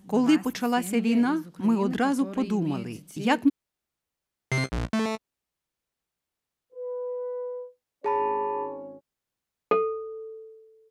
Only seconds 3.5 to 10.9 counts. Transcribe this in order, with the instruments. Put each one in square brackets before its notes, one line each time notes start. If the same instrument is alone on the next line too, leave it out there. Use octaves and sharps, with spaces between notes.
[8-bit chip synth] C3 C7
A#1
A3
[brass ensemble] B4
[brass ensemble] G#1 C#4 C#5 [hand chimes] G#4 A5 B5
[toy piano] A4